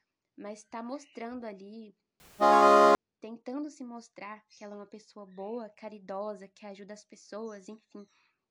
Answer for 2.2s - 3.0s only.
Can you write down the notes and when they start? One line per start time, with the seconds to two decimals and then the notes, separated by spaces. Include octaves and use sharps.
2.40 G#3 C#4 F4 G#4 D#5
2.51 C#5
2.61 D#5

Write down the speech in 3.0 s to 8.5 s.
tentando se mostrar que ela é uma pessoa boa, caridosa, que ajuda as pessoas, enfim,